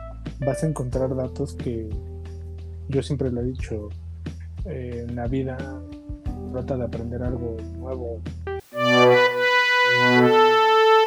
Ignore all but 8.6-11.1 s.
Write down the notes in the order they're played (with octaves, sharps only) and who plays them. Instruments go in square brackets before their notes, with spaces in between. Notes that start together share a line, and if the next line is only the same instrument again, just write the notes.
[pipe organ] B2 D5
B4
B4
B2
A4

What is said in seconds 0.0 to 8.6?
vas a encontrar datos que yo siempre lo he dicho. Eh, en la vida trata de aprender algo nuevo